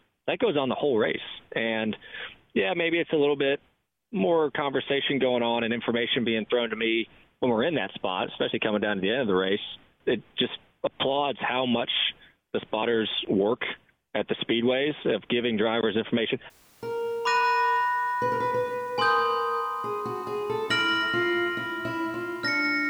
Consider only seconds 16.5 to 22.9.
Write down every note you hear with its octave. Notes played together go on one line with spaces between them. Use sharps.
A#4
B5 D6 F#6 A#6 D#7
B4
A#4
B4
B4
A#4 G#5 C6 D#6 G6
G#4
F#4
G#4
A4
E4 F6 A#6 D7 F#7
F4
E4
E4
F4
D4 F6 A#6 C#7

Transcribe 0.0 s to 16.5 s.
that goes on the whole race. And yeah, maybe it's a little bit more conversation going on and information being thrown to me when we're in that spot, especially coming down to the end of the race. It just applauds how much the spotters work at the speedways of giving drivers information.